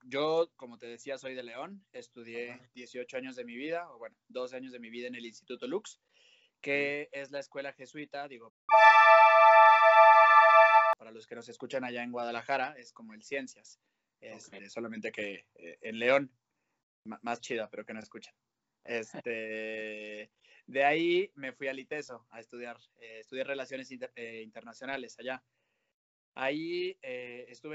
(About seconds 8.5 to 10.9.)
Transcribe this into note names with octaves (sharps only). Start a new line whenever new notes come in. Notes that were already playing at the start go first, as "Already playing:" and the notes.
E5 A5 D6